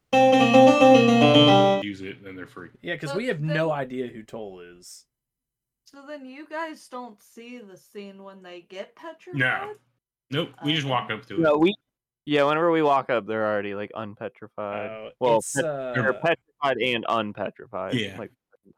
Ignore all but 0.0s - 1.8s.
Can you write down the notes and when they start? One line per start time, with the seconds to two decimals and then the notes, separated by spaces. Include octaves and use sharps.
0.13 C4
0.32 C4
0.40 A#3
0.54 C4
0.67 D4
0.81 C4
0.94 A#3
1.08 A#3
1.21 D3
1.34 D3
1.48 G3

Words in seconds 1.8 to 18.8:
use it, and then they're free. yeah, cuz So we have then- no idea who Toal is. So then you guys don't see the scene when they get petrified? No. Nope, we just walk up to it. No, we. Yeah, whenever we walk up, they're already like unpetrified. Uh, well, it's, uh, they're petrified and unpetrified. Yeah. like at